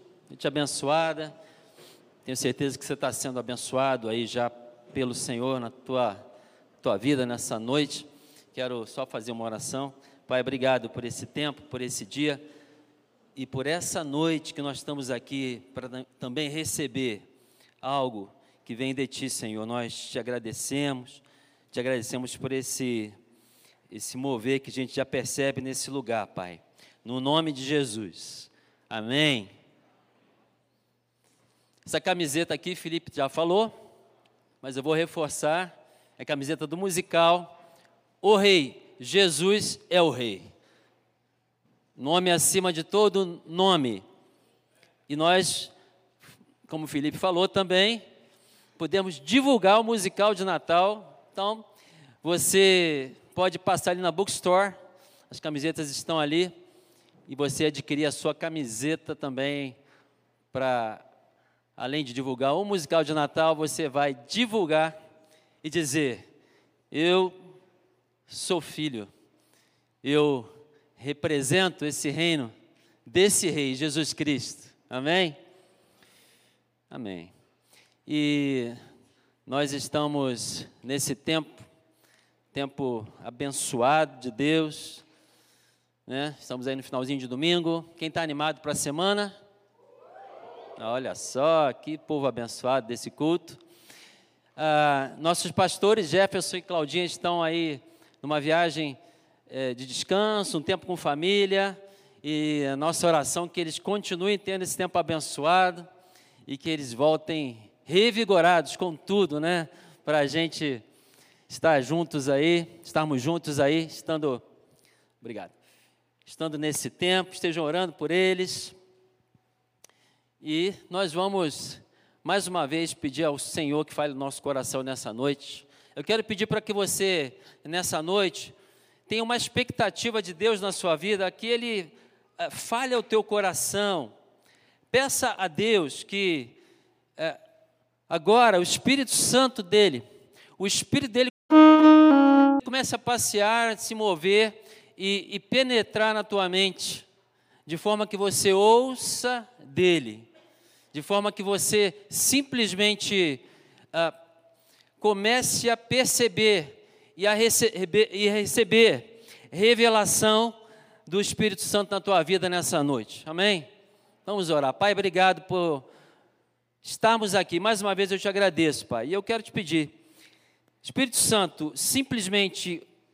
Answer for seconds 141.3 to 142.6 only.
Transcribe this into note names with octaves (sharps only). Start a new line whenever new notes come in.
D#4
D#4
C#4